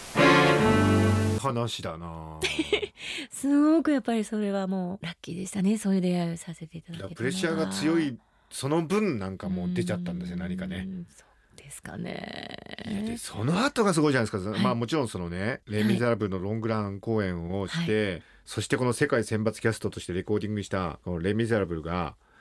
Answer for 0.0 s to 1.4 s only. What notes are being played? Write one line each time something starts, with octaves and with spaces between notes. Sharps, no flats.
D3 F3 C#4 F4 F#4
G1 A3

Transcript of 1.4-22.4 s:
すごい話だな。すごくやっぱりそれはもうラッキーでしたね。そういう出会いをさせていただだからけたプレッシャーが強いその分なんかもう出ちゃったんですよ何かね。うんそうですかね。いやでその後がすごいじゃないですか、はい。まあもちろんそのね「レイ・ミゼラブル」のロングラン公演をして、そしてこの世界選抜キャストとしてレコーディングしたこの「レイ・ミゼラブル」が